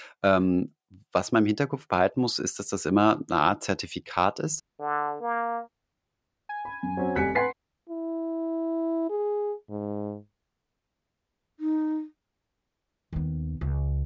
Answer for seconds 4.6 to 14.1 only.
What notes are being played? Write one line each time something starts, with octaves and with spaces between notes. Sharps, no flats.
D3
A#3
G#5
B5
F#2
F#3 C4 C#4
F1 G3 G#5 F#6 B6 C#7
B4 F#5 G#5 C6 A6 B6 C7
E4
G#4
G#2
D#4
D#2 B3
C#2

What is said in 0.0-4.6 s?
Ähm, was man im Hinterkopf behalten muss, ist, dass das immer eine Art Zertifikat ist.